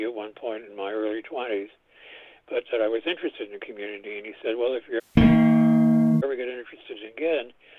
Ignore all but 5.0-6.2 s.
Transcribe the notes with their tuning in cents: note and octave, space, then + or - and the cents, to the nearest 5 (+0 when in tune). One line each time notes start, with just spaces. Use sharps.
D#3 +30 A#3 -20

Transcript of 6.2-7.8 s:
ever get interested again,